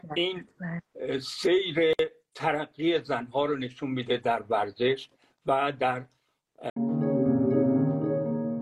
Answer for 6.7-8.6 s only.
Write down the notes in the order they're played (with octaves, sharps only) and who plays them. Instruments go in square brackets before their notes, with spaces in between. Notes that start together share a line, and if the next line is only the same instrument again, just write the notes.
[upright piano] C#3 [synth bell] A#3
[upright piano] D#3
[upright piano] C#3 [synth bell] D#4 G#4 C#5
[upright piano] C3
[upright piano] A#2 [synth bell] A#3
[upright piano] C3
[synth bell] D#4 G#4 C#5
[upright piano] C#3
[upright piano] D#3 [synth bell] A#3
[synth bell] D#4 G#4 C#5
A#3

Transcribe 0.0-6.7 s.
این بله. سیر ترقی زنها رو نشون میده در ورزش و در